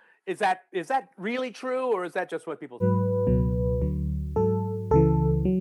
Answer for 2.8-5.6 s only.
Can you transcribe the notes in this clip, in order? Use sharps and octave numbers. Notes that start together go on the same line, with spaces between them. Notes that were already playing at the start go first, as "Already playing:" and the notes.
Already playing: G#2 F#3 B4
C#2 B2 F#3
D2 D3 F#3
G#2 F#3 A4
C#2 C#3 E3 A4
F#3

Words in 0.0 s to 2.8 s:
Is that is that really true, or is that just what people